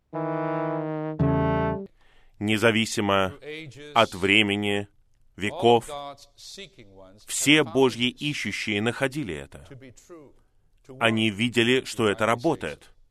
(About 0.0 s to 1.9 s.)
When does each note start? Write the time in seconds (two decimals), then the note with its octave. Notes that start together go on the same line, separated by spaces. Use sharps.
0.14 D#3 E3
1.19 E2 C#3 G3 A3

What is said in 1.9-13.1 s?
независимо от времени, веков. Все Божьи ищущие находили это. Они видели, что это работает